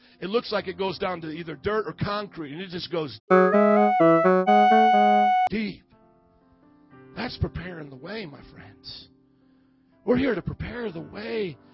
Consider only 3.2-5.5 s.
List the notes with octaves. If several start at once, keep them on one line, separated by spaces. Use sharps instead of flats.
F#3 G#4
G#3 E5
F#5
E3 E5
F#3
G#3 F#5
A3
G#3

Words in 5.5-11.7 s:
deep. That's preparing the way, my friends. We're here to prepare the way